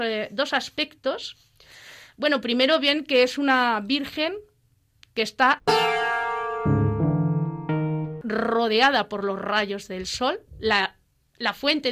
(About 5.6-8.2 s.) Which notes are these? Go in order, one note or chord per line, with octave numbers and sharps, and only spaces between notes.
A#3 A4 F#5 G5
D2 G#2 C#3
D3 E3
D#3 A#4